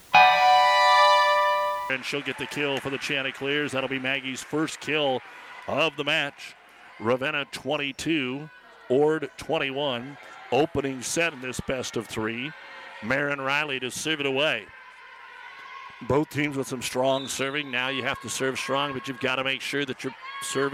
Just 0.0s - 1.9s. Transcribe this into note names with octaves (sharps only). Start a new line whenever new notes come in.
D5 F#5 G#5 B5